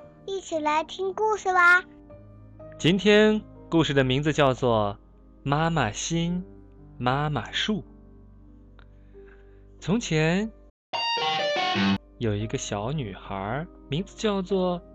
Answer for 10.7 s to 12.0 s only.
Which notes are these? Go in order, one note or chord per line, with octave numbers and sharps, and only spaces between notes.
A#5
A#4 G5
D5
F4 F#5
G2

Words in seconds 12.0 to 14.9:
有一个小女孩，名字叫做